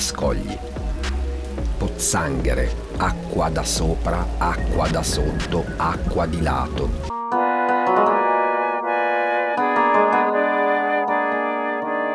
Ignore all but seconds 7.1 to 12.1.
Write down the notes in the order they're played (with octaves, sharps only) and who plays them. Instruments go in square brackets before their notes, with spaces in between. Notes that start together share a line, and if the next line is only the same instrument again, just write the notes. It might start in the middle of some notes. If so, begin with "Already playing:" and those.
Already playing: [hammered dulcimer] A#3
[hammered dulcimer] B3 [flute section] F4 B4 D5 G#5
[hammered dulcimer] B3
F#3
G#3
[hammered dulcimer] A#3 [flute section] F4 B4 D5 G#5
[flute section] F4 B4 D5 G#5
[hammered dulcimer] B3 [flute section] D4 G#4 D5
[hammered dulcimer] A#3
G#3
B3
[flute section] D4 G#4 D5
[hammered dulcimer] A#3 [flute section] D4 G#4 D5
[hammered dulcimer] A#3
[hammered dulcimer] D#3 [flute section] D4 G#4 D5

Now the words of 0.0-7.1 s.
scogli. Pozzanghere, acqua da sopra, acqua da sotto, acqua di lato.